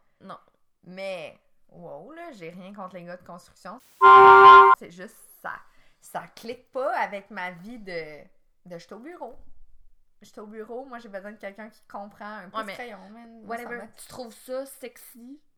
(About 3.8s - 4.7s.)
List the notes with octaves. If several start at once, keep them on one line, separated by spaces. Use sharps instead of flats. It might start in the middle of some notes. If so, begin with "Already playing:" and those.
G4 A#5 C6 F6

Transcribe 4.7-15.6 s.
C'est juste ça. Ça clique pas avec ma vie de. de j'étais au bureau. J'étais au bureau, moi j'ai besoin de quelqu'un qui comprend un peu Ouais, mais crayon, man. Whatever. Tu trouves ça sexy,